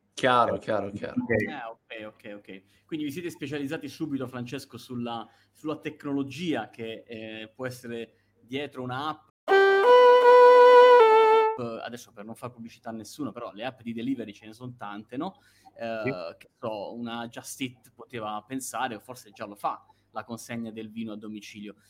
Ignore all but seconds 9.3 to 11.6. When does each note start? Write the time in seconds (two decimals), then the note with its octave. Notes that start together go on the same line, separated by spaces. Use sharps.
9.49 G4
9.86 B4
10.25 B4
10.99 A4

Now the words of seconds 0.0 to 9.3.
Chiaro, chiaro, chiaro. Okay. Eh, ok, ok. Quindi vi siete specializzati subito, Francesco, sulla, sulla tecnologia che eh, può essere dietro un'app,